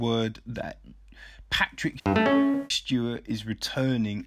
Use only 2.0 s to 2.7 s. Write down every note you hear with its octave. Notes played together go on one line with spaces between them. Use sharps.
G2
A3
C#4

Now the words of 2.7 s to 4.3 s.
Stewart is returning